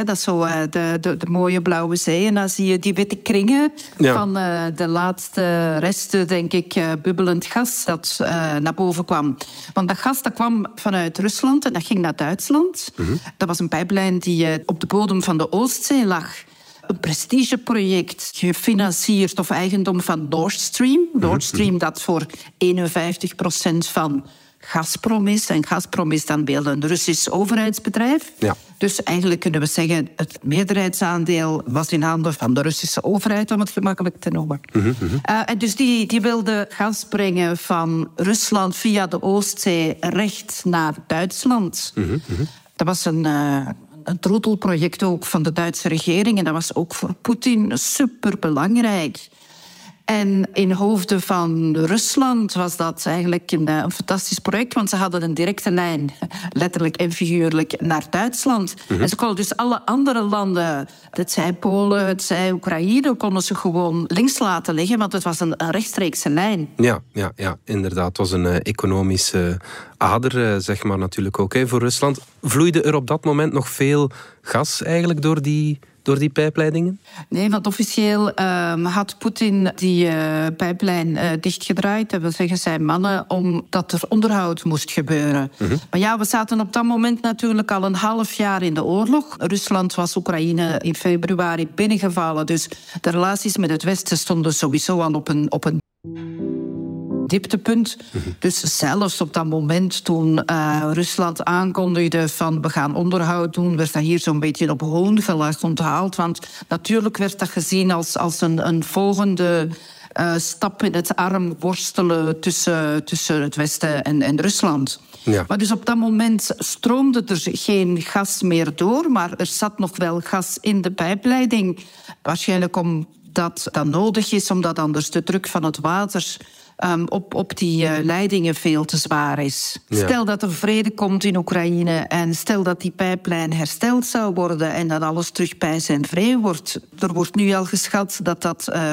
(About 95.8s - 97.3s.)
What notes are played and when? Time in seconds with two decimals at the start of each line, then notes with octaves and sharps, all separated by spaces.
96.04 E3
96.39 G3 C4 E4
96.75 E3
97.10 G3 C4 E4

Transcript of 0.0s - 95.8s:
Dat is zo uh, de, de, de, mooie blauwe zee. En dan zie je die witte kringen ja. van de laatste resten, denk ik, bubbelend gas dat naar boven kwam. Want dat gas dat kwam vanuit Rusland en dat ging naar Duitsland. -hmm. Dat was een pijplijn die op de bodem van de Oostzee lag. Een prestigeproject, gefinancierd of eigendom van Nord Stream. Nord Stream dat voor 51 procent van Gazprom is. En Gazprom is dan beeld een Russisch overheidsbedrijf. Ja. Dus eigenlijk kunnen we zeggen, het meerderheidsaandeel was in handen van de Russische overheid, om het gemakkelijk te noemen. Uh, en dus die, die wilde gas brengen van Rusland via de Oostzee recht naar Duitsland. Mm -hmm. Dat was een, uh, een troetelproject ook van de Duitse regering. En dat was ook voor Poetin superbelangrijk. En in hoofden van Rusland was dat eigenlijk een, een, fantastisch project, want ze hadden een directe lijn, letterlijk en figuurlijk, naar Duitsland. Mm -hmm. En ze konden dus alle andere landen, het zij Polen, het zij Oekraïne, konden ze gewoon links laten liggen, want het was een, een rechtstreekse lijn. Ja, ja, ja, inderdaad. Het was een uh, economische ader, uh, zeg maar natuurlijk ook, hè, voor Rusland. Vloeide er op dat moment nog veel gas eigenlijk door die door die pijpleidingen? Nee, want officieel uh, had Poetin die uh, pijplijn uh, dichtgedraaid. Dat wil zeggen, zijn mannen, omdat er onderhoud moest gebeuren. -hmm. Maar ja, we zaten op dat moment natuurlijk al een half jaar in de oorlog. Rusland was Oekraïne in februari binnengevallen. Dus de relaties met het Westen stonden sowieso al op een, op een